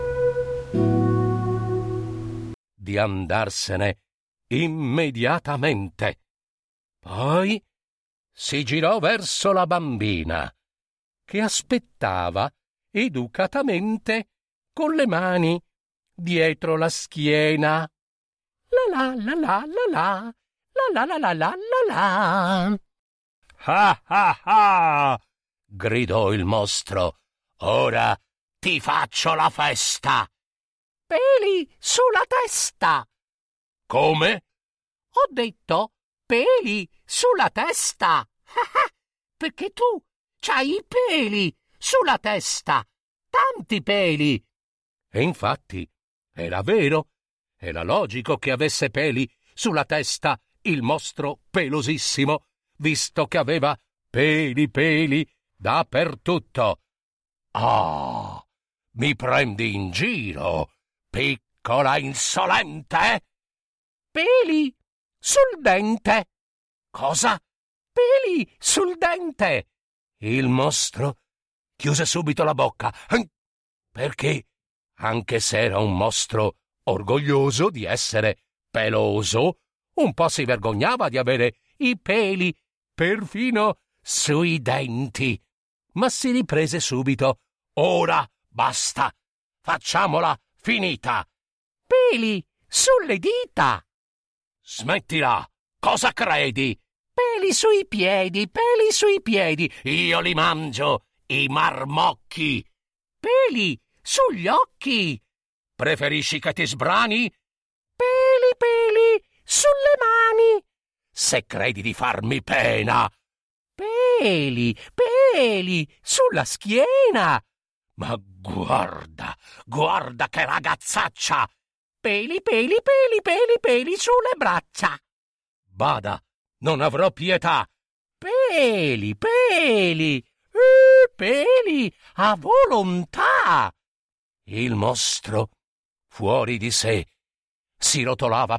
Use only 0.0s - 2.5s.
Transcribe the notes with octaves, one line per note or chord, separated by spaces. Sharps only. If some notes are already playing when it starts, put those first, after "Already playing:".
Already playing: C2 C3 B4
A2 F#3 B3 E4 F#4